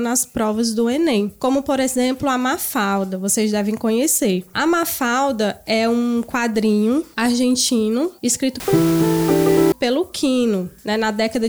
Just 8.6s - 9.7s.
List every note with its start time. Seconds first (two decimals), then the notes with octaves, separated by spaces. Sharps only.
8.68 G4
8.73 E3 E4
9.01 E3 A4
9.28 D4 G4
9.46 G4
9.57 E4